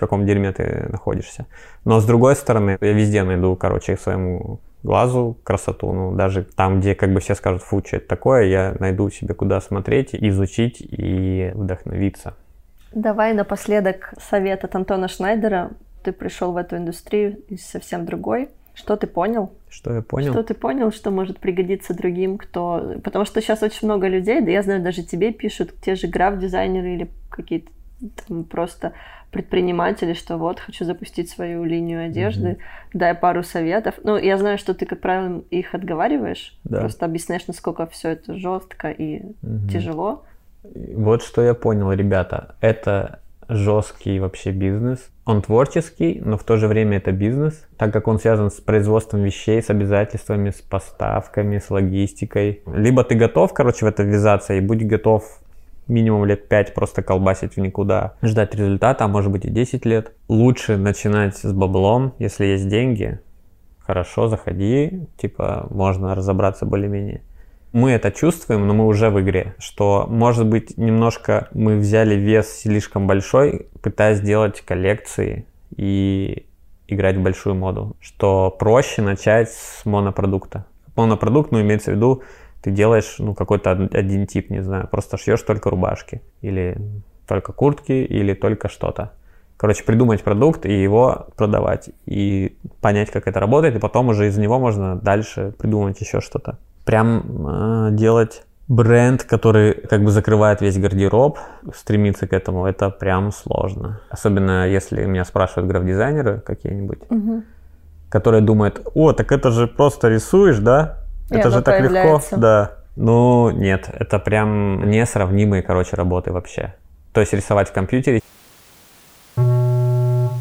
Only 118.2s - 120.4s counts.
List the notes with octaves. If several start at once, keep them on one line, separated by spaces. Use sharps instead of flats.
B2